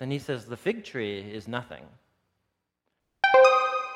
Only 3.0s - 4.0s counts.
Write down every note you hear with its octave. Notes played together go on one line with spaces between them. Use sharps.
G5
C5
D#6